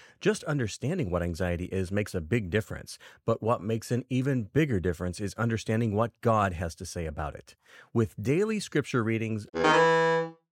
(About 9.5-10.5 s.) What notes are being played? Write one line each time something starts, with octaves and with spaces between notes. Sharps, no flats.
E2
D#3
E3